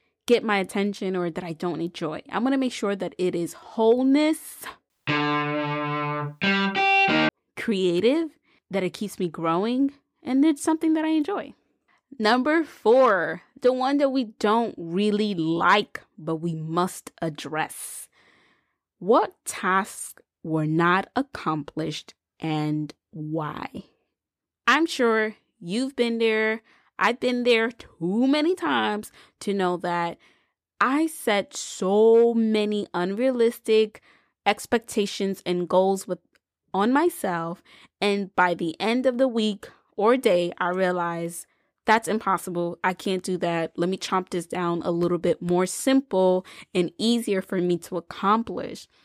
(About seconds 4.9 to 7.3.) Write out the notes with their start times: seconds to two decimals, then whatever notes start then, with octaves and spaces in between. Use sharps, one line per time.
5.09 D3
6.43 G3
6.76 G4
7.09 A#3 D#4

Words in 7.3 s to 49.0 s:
creative, that it keeps me growing, and it's something that I enjoy. Number four, the one that we don't really like, but we must address. What tasks were not accomplished and why? I'm sure you've been there. I've been there too many times to know that I set so many unrealistic expectations and goals with on myself and by the end of the week or day I realize that's impossible. I can't do that. Let me chomp this down a little bit more simple and easier for me to accomplish.